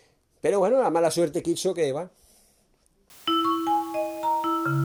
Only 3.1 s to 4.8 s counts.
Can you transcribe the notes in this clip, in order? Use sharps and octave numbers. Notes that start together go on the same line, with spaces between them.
E4
C#6
G#5
D#5
A#5
E4
C#3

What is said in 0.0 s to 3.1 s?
Pero bueno, la mala suerte quiso que va.